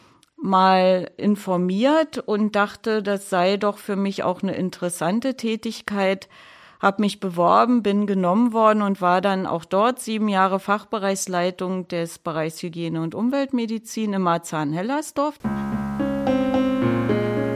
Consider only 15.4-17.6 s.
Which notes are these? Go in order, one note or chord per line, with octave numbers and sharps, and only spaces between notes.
C#2
C#2
C#4
C4
C4
A#2
G#3
C#4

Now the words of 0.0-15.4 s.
mal informiert und dachte, das sei doch für mich auch eine interessante Tätigkeit, habe mich beworben, bin genommen worden und war dann auch dort sieben Jahre Fachbereichsleitung des Bereichs Hygiene und Umweltmedizin im Marzahn-Hellersdorf.